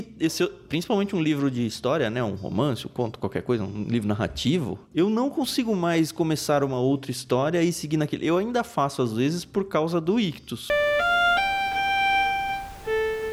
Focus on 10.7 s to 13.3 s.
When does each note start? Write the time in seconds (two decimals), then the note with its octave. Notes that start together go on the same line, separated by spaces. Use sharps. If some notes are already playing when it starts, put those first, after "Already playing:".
Already playing: D5
10.99 F5
11.37 G5
11.73 G5
12.86 A4